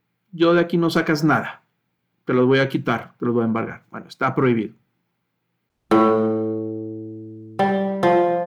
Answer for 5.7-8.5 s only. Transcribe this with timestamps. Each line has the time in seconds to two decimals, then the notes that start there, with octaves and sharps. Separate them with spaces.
5.91 A2
7.59 G3
8.03 F3